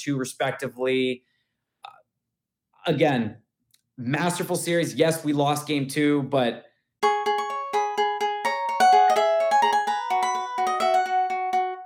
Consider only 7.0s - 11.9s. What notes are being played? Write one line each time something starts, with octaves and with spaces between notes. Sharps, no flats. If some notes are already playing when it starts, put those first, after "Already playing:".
G#4 C#6
G#4
C#6
C#5
G#4 B5
G#4
G#4
C#5 A#5
C#5
F#5
G#4
D#5
G#4 E5
C#5
G#5
G#4 A#5
G#5
B4 A#5
F#4
B5
B4
F#4
D#5
F#4 E5
F#5
F#4
F#4
F#4